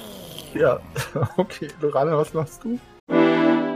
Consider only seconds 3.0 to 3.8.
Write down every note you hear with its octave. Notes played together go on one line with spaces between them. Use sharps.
E3 B3 D4 E4 G4